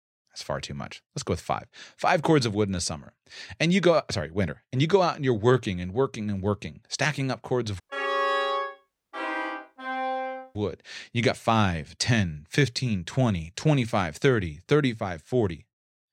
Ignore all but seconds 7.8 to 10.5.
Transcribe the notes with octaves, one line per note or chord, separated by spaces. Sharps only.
C#4 G4 G#4 C#5
C#4 D#4 E4 G4 B4 C5
C4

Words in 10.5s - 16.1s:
wood. You got 5, 10, 15, 20, 25, 30, 35, 40.